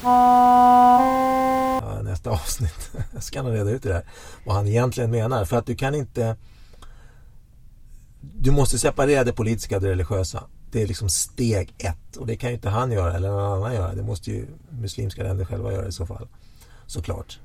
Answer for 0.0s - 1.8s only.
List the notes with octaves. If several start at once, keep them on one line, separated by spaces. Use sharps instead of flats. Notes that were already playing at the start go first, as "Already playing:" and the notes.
B3
C4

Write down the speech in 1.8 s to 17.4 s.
nästa avsnitt. Jag ska han reda ut det där. Vad han egentligen menar. För att du kan inte... Du måste separera det politiska och det religiösa. Det är liksom steg ett. Och det kan ju inte han göra eller någon annan göra. Det måste ju muslimska länder själva göra i så fall. Såklart.